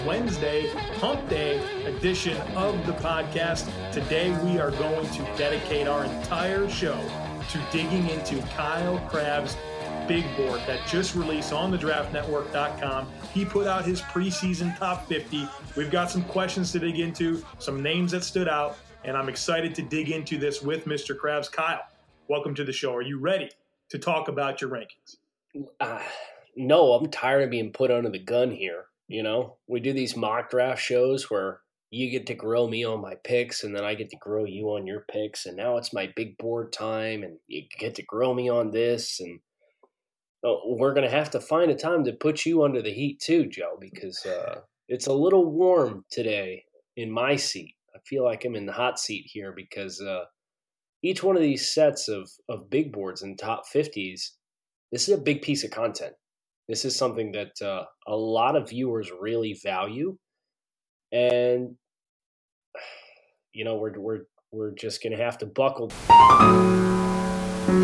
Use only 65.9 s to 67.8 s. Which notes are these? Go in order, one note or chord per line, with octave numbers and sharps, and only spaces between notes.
A#5
C6
D6
A2 F#3 D#6
F#3